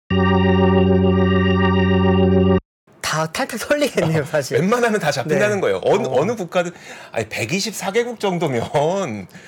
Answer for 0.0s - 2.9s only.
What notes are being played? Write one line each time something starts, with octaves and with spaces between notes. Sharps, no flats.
F#2 F#3 G4 A#5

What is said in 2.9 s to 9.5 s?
다 탈탈 털리겠네요 사실. 웬만하면 다 잡힌다는 네. 거예요. 어느 어. 어느 국가든 아니 124개국 정도면